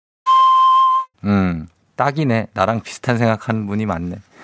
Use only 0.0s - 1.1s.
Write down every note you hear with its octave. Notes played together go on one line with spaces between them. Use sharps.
C6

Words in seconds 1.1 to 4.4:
음, 딱이네. 나랑 비슷한 생각하는 분이 많네.